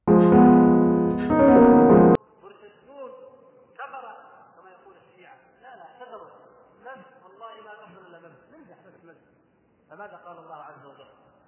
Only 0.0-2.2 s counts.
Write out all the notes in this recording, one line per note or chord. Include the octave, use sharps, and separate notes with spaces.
F3 G#3
G#3 B3
D#4
C#4
B3
F#3 A#3
D#3
F3 G#3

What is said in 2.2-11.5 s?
مرتدون كفر كما يقول الشيعة. لا لا اعتذروا من؟ والله ما كفر إلا من. نمزح بس من فماذا قال الله عز وجل؟